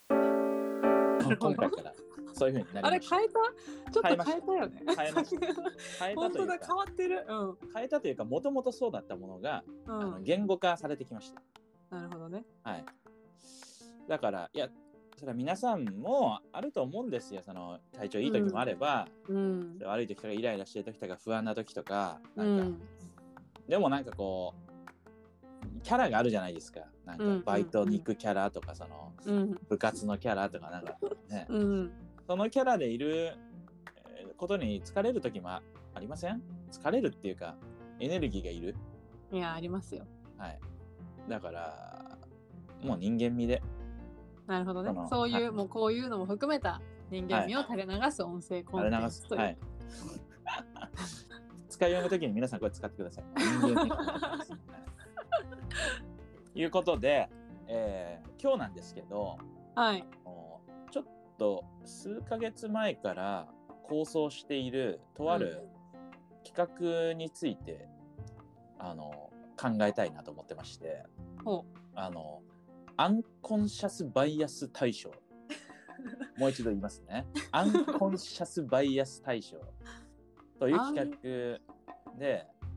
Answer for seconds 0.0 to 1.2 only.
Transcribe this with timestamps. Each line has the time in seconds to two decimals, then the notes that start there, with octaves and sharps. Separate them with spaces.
0.10 A3 C#4 G4 D5
0.83 A3 C#4 G4 D5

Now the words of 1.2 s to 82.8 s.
今回からそういうふうになあれりました。変えた？ちょっと変えたよね。変えました。変えた本当だ、というか変、わってる。うん。変えたというか、もともとそうだったものが、うあのん、言語化されてきました。なるほどね。はい。だから、いや、それは皆さんもあると思うんですよ。その体調いい時もあれば、うん。悪い時とかイライラしてる時とか不安な時とか、うなんか、ん。でもなんかこう、キャラがあるじゃないですか。なんうんかバイトに行くキャラとか、そのうん。部活のキャラとか、なんかね、うん。そのキャラでいるえーことに疲れる時もありません？疲れるっていうか、エネルギーがいる？いや、ありますよ。はい。だから、もう人間味で。なるほどねそういう、はいもうこういうのも含めた人間味を垂れ流す音声コン。テンツという。はい。使い読むときに皆さんこれ使ってください。い いうことで、えー今日なんですけど、はい。もうちょっと数ヶ月前から構想しているとある企画について、あの考えたいなと思ってましてほあのアンコンシャスバイアス対象。もう一度言いますね。アンコンシャスバイアス対象。という企画であ